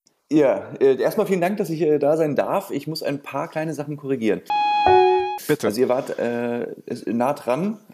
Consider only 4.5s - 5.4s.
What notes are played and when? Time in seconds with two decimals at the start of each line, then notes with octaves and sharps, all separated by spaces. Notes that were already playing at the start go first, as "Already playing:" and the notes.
Already playing: G#5
4.86 F#4